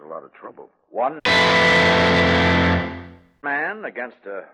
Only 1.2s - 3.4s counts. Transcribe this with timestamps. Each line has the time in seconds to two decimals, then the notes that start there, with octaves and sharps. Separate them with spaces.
1.26 F2 A3 B4